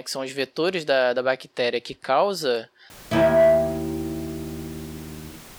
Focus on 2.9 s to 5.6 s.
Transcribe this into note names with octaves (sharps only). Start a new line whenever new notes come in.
D#2 E4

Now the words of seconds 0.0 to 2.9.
que são os vetores da, da bactéria que causa